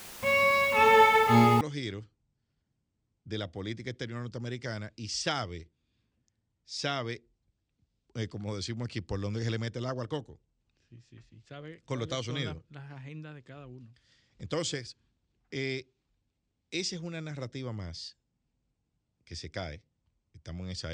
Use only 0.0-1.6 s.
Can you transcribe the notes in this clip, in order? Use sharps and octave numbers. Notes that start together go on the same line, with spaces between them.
C#5
A4
A#2 G#4